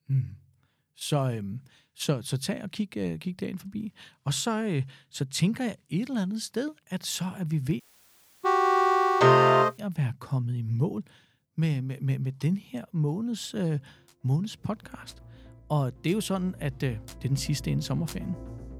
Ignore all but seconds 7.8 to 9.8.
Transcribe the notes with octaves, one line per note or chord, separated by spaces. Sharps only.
F#4 G4
C3 A3 F4 C5 D#5